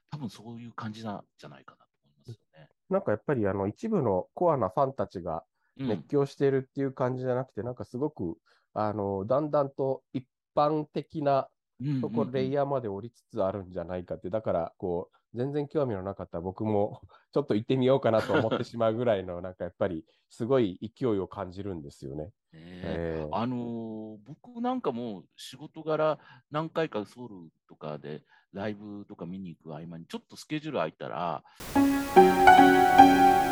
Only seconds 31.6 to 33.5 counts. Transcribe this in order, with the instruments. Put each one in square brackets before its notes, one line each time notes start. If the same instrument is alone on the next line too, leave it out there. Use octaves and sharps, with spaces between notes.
[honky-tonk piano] C#4
F#3 G5
F#5
C#4 G5
C#4 G5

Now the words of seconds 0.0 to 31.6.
多分そういう感じなんじゃないかなと思いますよね。なんかやっぱりあの一部のコアなファンたちが熱狂してるっていう感じじゃなくて、なんかすごく、あの、だんだんと一般的なところ、レイヤヤーまで降りつつあるんじゃないかって、だから、こう、全然興味のなかった僕も、ちょっと行ってみようかなと思ってしまうぐらいの、なんかやっぱり、すごい勢いを感じるんですよね。ええ。あのー僕なんかも仕事柄何回かソウルとかでライブとか見に行く合間にちょっとスケジュール空いたら